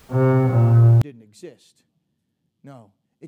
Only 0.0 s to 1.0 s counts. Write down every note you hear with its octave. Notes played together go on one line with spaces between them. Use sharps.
C3
A#2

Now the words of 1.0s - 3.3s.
didn't exist. No, it